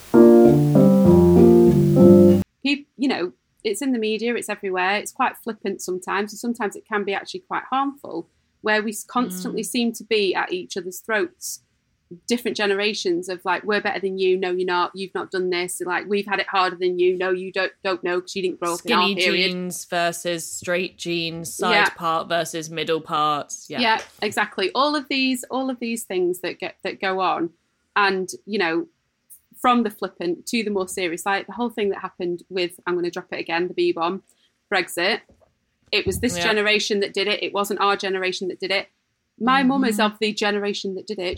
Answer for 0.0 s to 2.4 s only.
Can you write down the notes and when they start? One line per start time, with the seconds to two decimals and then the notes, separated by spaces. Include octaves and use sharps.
0.14 A#3 D4 F4
0.45 D3
0.75 G3 C4
1.05 F2
1.36 F3 A#3 G4
1.66 G1
1.96 G2 F3 C4